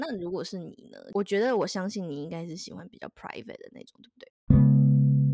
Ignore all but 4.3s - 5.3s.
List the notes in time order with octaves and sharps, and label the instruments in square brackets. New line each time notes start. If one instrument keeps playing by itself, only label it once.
[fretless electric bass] C#3 G#3 B3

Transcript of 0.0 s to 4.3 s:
那如果是你呢？我觉得我相信你应该是喜欢比较 private 的那种，对不对？